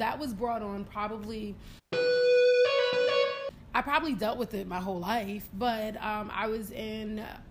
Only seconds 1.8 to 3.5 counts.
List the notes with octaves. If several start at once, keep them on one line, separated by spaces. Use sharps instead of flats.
B4
C#5
B4
B4
C#5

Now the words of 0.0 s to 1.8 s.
that was brought on probably.